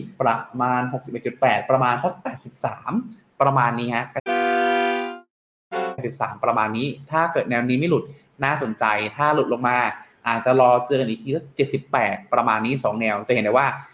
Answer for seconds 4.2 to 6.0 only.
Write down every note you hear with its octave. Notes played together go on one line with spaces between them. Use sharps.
B3 F4 G4
F#3 G3 C4 F#4 A4 F5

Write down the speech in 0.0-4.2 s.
ประมาณ 61.8 ประมาณสัก 83 ประมาณนี้ฮะ